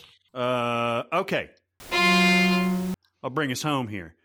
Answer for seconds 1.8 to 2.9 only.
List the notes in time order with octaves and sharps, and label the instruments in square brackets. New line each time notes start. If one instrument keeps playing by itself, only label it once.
[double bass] F#3 [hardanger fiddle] F4 C6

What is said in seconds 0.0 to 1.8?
it. Uh, okay.